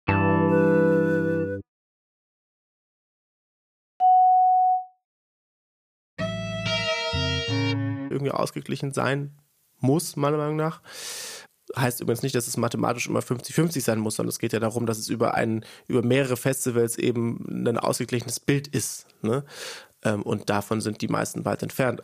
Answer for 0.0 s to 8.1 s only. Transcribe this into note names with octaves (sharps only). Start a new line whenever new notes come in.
G2 E3 A5
B4
F#5
A1 F#3 E5
A#4
F2 C#3 C4
A2 C#3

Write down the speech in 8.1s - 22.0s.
irgendwie ausgeglichen sein muss, meiner Meinung nach. Heißt übrigens nicht, dass es mathematisch immer 50-50 sein muss, sondern es geht ja darum, dass es über einen, über mehrere Festivals eben ein ausgeglichenes Bild ist. Ne? Ähm, und davon sind die meisten weit entfernt.